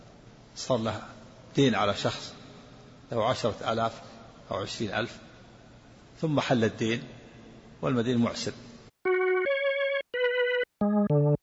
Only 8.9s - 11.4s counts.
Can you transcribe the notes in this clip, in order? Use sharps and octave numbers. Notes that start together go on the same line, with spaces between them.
F#4
C#5
B4
G#3
D3